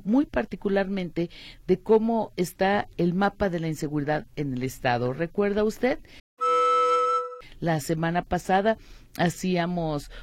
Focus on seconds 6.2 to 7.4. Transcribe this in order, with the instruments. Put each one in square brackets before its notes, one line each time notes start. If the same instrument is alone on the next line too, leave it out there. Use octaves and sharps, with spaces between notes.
[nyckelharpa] B4 [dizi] E6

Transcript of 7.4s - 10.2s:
La semana pasada hacíamos